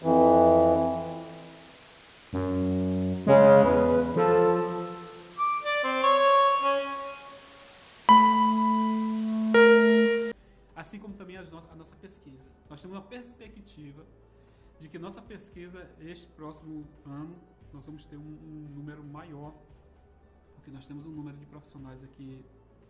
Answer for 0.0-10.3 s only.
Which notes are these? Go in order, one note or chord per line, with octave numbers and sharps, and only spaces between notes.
F2 E3
F#2
C#3 G#3
E2 B4
F3 A4
D6
D5
C4
C#5
C#4
A3 B5
A#4